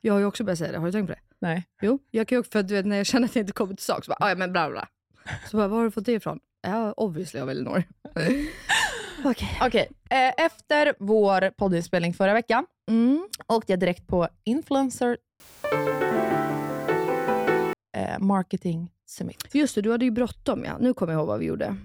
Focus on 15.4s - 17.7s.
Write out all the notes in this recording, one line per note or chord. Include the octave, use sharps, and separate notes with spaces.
D5
D3 A4 C5
C4 A4 C5
F#4 A4
A3 E4 G4
D3 E4 G4
D3
C4
E3 F#4 A4
C4 G4 B4
A3 G4 B4
E3 F#4 A4